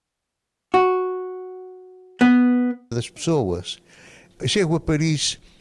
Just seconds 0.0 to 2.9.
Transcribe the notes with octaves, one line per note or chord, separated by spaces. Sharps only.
F#4
B3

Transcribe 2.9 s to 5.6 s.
das pessoas. Chego a Paris,